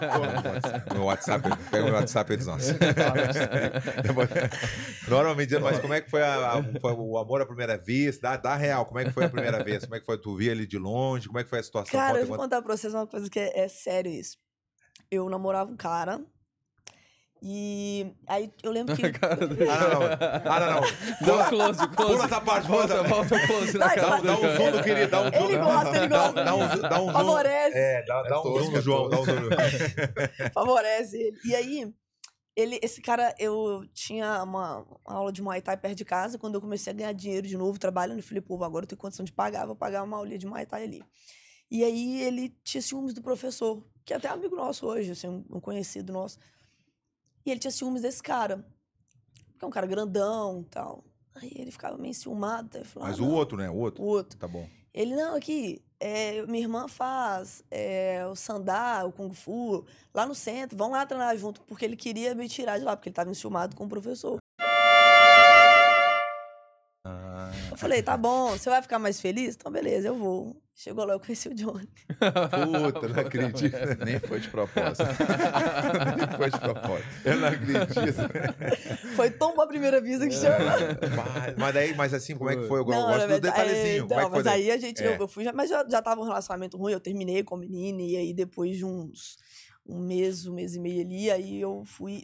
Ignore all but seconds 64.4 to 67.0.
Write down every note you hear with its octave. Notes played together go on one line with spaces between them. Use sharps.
D5 F5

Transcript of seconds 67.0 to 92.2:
Ah, Eu falei, tá bom, você vai ficar mais feliz? Então, beleza, eu vou. Chegou lá, eu conheci o Johnny. Puta, não acredito. Nem foi de propósito. Nem foi de propósito. eu não acredito. Foi tão boa a primeira vista que chama. Mas- mas daí, mas assim, como é que foi? Eu Não, gosto do detalhezinho. é, é não, foi mas daí? aí a gente, É. eu, eu fui, mas já, já tava um relacionamento ruim, eu terminei com a menina, e aí depois de uns um mês, um mês e meio ali, aí eu fui.